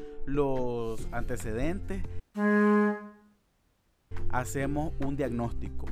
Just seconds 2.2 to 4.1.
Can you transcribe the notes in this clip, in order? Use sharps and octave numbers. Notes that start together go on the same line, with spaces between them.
G#3